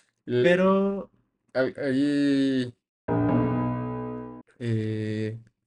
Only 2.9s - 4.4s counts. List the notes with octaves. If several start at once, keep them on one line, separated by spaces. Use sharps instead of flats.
A#1
B1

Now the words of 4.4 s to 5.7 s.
Eh,